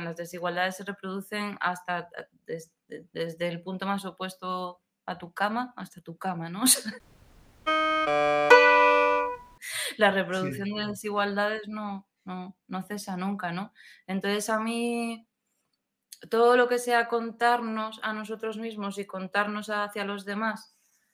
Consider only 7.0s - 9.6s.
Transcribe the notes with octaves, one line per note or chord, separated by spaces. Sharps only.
D#4
D3
D4 B4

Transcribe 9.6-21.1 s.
la reproducción de desigualdades no, no, no cesa nunca, ¿no? Entonces a mí todo lo que sea contarnos a nosotros mismos y contarnos hacia los demás